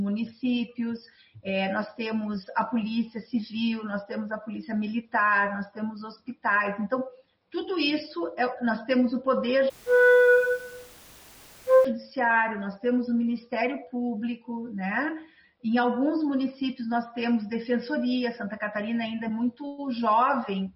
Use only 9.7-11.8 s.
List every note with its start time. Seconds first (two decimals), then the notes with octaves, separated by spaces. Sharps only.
9.87 B4
11.67 C5